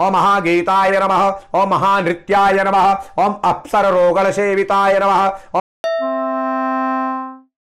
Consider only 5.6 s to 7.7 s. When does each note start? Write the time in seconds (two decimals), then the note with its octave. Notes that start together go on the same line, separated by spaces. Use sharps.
5.84 E5
6.02 C4